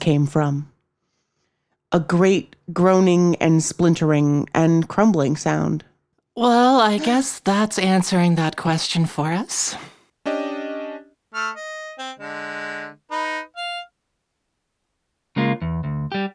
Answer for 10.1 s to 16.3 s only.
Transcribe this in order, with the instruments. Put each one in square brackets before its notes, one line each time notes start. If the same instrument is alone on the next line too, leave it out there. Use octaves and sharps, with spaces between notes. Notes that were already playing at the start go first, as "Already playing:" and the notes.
[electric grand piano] C#4 D4 G4 D#5
[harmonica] A3 F6
D#5
C4
D3 G#3
D#4 B4
F5
[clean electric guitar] C#3 G#3 A#3 F4
E2
D2
G3 G4